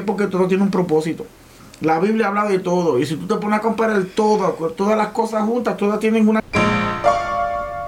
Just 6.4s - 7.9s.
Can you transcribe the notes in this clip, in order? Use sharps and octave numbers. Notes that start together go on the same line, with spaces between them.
A#1 G#3 D7
D5 F5 C#6